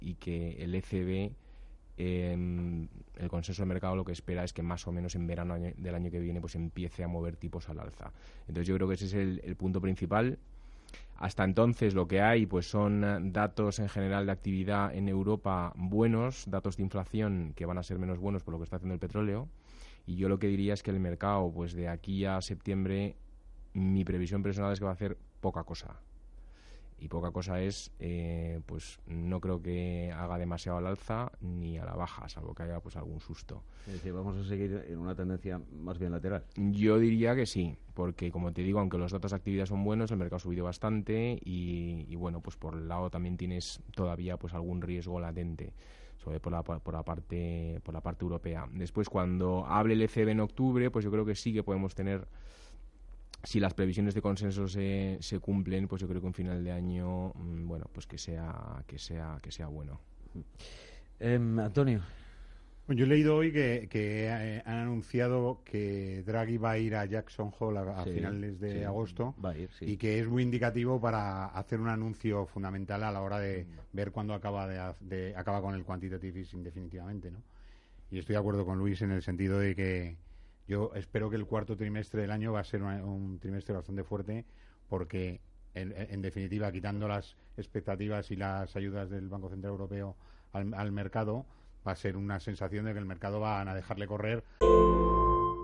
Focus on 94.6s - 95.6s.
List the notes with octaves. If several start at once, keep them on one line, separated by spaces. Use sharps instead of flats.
A1 F3 A3 B4 C6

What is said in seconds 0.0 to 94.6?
y que el ECB Em, el consenso del mercado lo que espera es que más o menos en verano del año que viene pues empiece a mover tipos al alza. Entonces yo creo que ese es el, punto principal. Hasta entonces lo que hay pues son datos en general de actividad en Europa buenos, datos de inflación que van a ser menos buenos por lo que está haciendo el petróleo y yo lo que diría es que el mercado pues de aquí a septiembre mi previsión personal es que va a hacer poca cosa y poca cosa es, eh, pues no creo que haga demasiado al alza ni a la baja, salvo que haya pues algún susto. Es decir, vamos a seguir en una tendencia más bien lateral. Yo diría que sí, porque como te digo, aunque los datos de actividad son buenos, el mercado ha subido bastante y, bueno, pues por el lado también tienes todavía pues algún riesgo latente sobre por la, por la parte por la parte europea. Después cuando hable el ECB en octubre, pues yo creo que sí que podemos tener si las previsiones de consenso se, se cumplen, pues yo creo que un final de año, mm, bueno, pues que sea que sea que sea bueno. Em, Antonio. yo he leído hoy que, que eh, han anunciado que Draghi va a ir a Jackson Hole a, finales de agosto y que es muy indicativo para hacer un anuncio fundamental a la hora de ver cuándo acaba de, acaba con el quantitative easing definitivamente, ¿no? Y estoy de acuerdo con Luis en el sentido de que yo espero que el cuarto trimestre del año va a ser un trimestre bastante fuerte porque, en, definitiva, quitando las expectativas y las ayudas del Banco Central Europeo al, mercado, va a ser una sensación de que el mercado va a dejarle correr